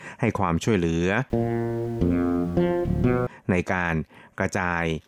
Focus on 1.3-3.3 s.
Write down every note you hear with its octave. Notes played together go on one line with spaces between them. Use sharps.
A#2
F2
F3
D1
B2